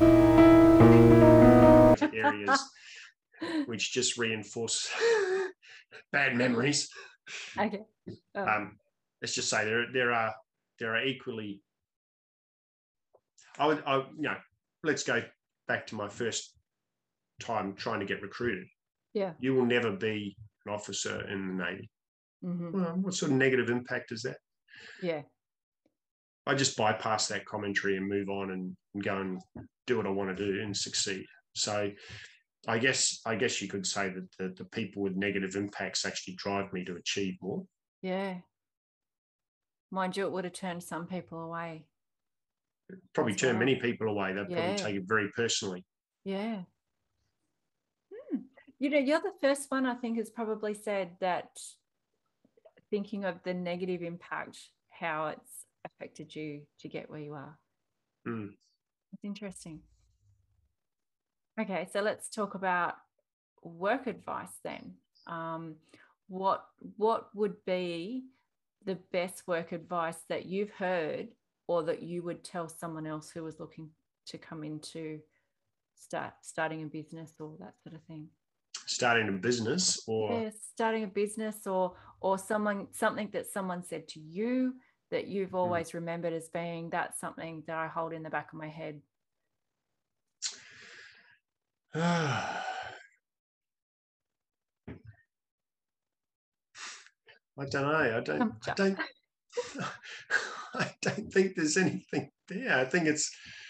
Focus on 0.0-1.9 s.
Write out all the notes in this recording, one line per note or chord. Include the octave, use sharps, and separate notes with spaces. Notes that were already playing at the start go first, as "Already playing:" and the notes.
Already playing: A#2 D#4 E4
E4
A#2
E4
D#4
B3
D#4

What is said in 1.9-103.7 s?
to areas which just reinforce bad memories. Okay. Oh. Um, let's just say there there are there are equally. I would, I, you know, let's go back to my first time trying to get recruited. Yeah. You will never be an officer in the Navy. Mm-hmm. Well, what sort of negative impact is that? Yeah. I just bypass that commentary and move on and, and go and do what I want to do and succeed. So I guess I guess you could say that the, the people with negative impacts actually drive me to achieve more. Yeah. Mind you, it would have turned some people away. Probably turned many people away. They'd yeah. probably take it very personally. Yeah. Hmm. You know, you're the first one I think has probably said that thinking of the negative impact, how it's affected you to get where you are. Mm. It's interesting. Okay, so let's talk about work advice then. Um, what what would be the best work advice that you've heard or that you would tell someone else who was looking to come into start starting a business or that sort of thing? Starting a business or yeah, starting a business or or someone something that someone said to you that you've hmm. always mm. remembered as being that's something that I hold in the back of my head? I don't know. I don't. I don't. I don't think there's anything there. I think it's.